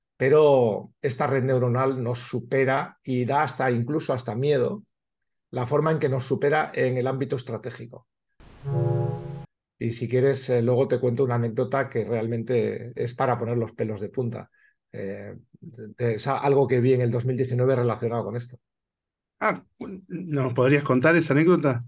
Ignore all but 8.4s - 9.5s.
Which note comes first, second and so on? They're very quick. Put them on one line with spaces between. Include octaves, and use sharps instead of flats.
C#3 A#2 E3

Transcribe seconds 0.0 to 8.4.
pero esta red neuronal nos supera y da hasta incluso hasta miedo la forma en que nos supera en el ámbito estratégico.